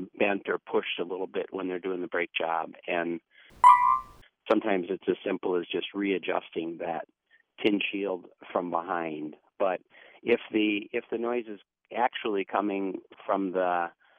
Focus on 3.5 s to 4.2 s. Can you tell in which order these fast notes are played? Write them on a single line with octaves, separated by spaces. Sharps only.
B5 C6 D6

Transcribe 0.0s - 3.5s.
bent or pushed a little bit when they're doing the brake job, and